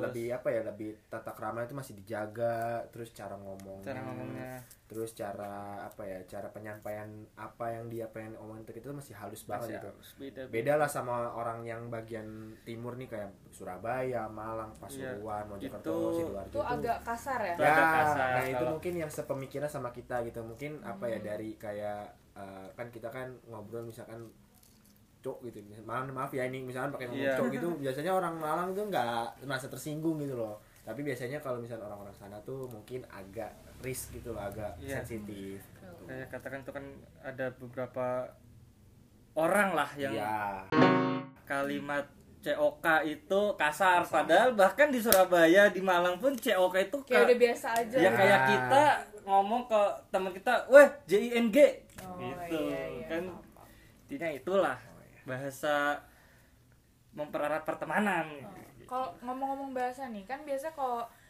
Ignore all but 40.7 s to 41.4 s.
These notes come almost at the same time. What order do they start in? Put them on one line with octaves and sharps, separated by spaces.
D#3 C3 F#3